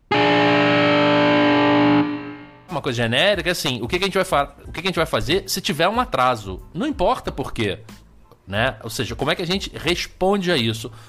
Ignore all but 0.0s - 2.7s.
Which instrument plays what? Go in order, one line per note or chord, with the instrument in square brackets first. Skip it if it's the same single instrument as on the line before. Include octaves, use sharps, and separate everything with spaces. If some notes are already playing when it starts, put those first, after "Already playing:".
[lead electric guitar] D4 G#4